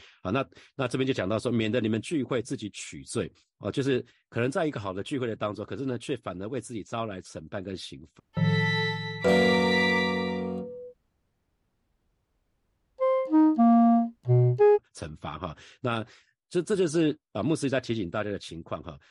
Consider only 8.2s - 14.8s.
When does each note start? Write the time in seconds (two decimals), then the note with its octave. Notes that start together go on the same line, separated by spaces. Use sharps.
8.37 A2 D#3 F3 A4 B6
9.25 F#2 A#3 B4 D5 E5 A#5 D6 B6
13.01 C5
13.29 D#4
13.59 A#3
14.28 B2
14.60 G#4